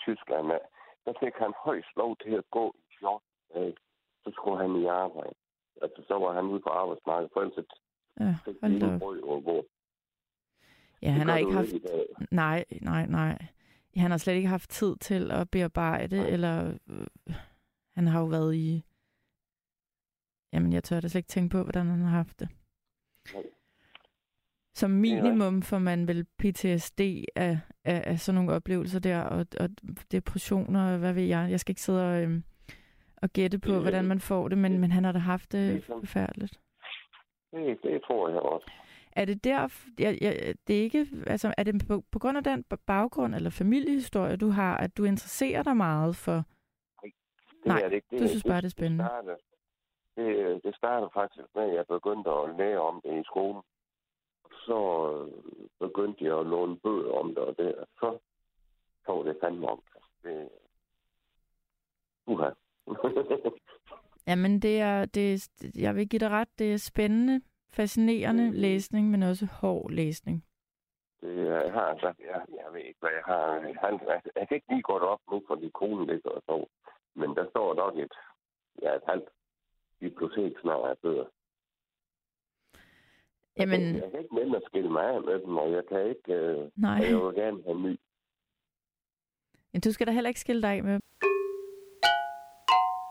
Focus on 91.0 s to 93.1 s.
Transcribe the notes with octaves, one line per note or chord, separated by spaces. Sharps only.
G4 G#4 A6
F5 G#5 F#6 F#7 G7
F#5 A#5 C6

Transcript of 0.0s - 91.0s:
Tyskland, der fik han højst lov til at gå i 14 dage. Så skulle han i arbejde. Altså, så var han ude på arbejdsmarkedet, for ellers ja, fik op. brød og gå. ja, han Det har gør ikke haft, nej, nej, nej, han har slet ikke haft tid til at bearbejde, Nej. eller øh, han har jo været i, jamen jeg tør da slet ikke tænke på, hvordan han har haft det. Nej. Som minimum får man vel PTSD af, af, af sådan nogle oplevelser der, og, og depressioner, hvad ved jeg. Jeg skal ikke sidde og, øhm, og gætte på, hvordan man får det, men, men han har da haft det, det forfærdeligt. Det, det tror jeg også. Er det der, jeg, jeg, det er ikke, altså, er det på, på grund af den baggrund eller familiehistorie, du har, at du interesserer dig meget for... Nej, det Nej, er det ikke. Det, du synes bare, det er spændende. Det starter, det, det starter faktisk med, at jeg begyndte at lære om det i skolen. Så øh, begyndte jeg at låne bøger om det, og det, så tog det fandme om det. Uha. Jamen, det er, det jeg vil give dig ret, det er spændende, fascinerende mm. læsning, men også hård læsning. Det, jeg har altså, jeg, jeg ved ikke, hvad jeg har. Han, jeg, jeg kan ikke lige gå op nu, fordi konen ligger og så. Men der står nok et, ja, et halvt bibliotek snart af bøger. Jamen... Jeg, jeg kan ikke nemme at skille mig af med dem, og jeg kan ikke... Øh, Nej. Og jeg vil gerne have ny. Men du skal da heller ikke skille dig af med